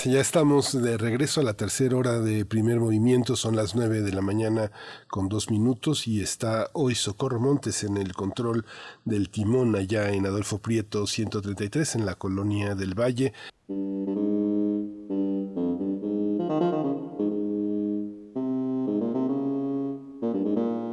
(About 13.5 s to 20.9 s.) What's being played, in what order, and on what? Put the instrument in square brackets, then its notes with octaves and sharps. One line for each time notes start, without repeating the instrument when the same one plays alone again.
[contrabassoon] G2
G2
G#2
G2
F2
G2
G#2
F3
D#3
F3
D#3
C#3
G#2
G#2
C3
G#2
A#2
C3
C#3
A#2
G2
G#2
A#2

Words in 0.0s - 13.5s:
Ya estamos de regreso a la tercera hora de primer movimiento. Son las nueve de la mañana con dos minutos y está hoy Socorro Montes en el control del timón allá en Adolfo Prieto 133 en la colonia del Valle.